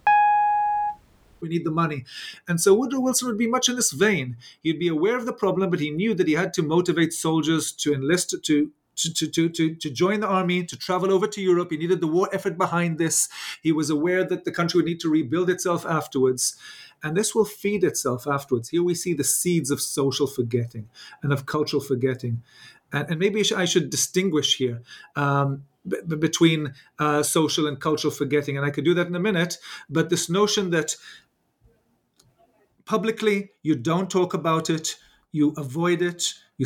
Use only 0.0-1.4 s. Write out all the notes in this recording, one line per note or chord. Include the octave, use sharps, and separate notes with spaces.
G#5